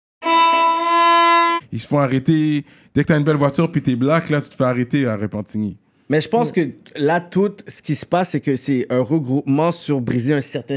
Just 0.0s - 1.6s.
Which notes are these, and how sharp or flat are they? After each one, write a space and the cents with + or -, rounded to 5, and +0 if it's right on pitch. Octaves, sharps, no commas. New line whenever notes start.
E4 +10
E4 +45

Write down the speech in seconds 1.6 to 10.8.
Ils se font arrêter. Dès que tu as une belle voiture puis tu es black, là, tu te fais arrêter à Repentigny. Mais je pense que là, tout ce qui se passe, c'est que c'est un regroupement sur briser un certain